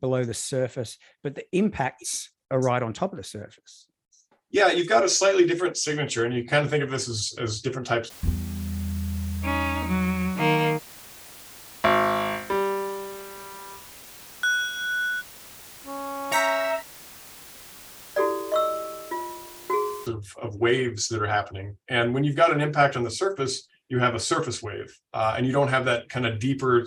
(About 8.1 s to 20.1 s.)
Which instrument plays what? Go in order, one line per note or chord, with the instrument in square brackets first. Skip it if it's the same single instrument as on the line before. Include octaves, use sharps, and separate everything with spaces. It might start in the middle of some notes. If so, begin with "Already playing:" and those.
[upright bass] E2 G3
[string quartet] C#4 D#4
F#3
D#3 A#3
[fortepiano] G#1
G3
[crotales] F#6
[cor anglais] C#4
[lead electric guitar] E5 [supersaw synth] A#5 B6 [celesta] E6 G6 C#7
[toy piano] E4 F#4 G4 A4 D5
D#5 C#6 E6
F4
F#4 G#4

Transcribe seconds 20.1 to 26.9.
of, of waves that are happening. And when you've got an impact on the surface, you have a surface wave, uh, and you don't have that kind of deeper